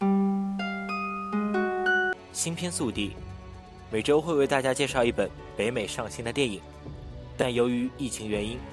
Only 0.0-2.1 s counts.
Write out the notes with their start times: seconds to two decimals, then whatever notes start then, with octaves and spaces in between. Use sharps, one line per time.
0.01 G3
0.59 F5
0.89 D#6
1.32 G#3
1.54 F#4
1.86 F#6